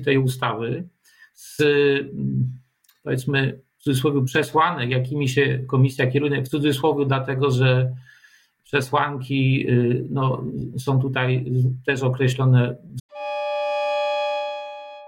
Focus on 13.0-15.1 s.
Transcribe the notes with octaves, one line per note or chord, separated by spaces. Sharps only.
D5 G#5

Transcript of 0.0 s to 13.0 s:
tej ustawy, z powiedzmy w cudzysłowie przesłanek, jakimi się komisja kieruje, w cudzysłowie dlatego, że przesłanki y, no, są tutaj też określone w